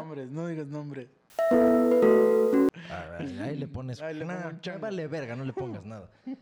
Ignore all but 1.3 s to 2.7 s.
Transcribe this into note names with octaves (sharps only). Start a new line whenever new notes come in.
E5
B3 E4 A4 B4
B4
A3 F#4 A4
C#4 F#4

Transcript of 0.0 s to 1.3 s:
nombres, no digas nombres.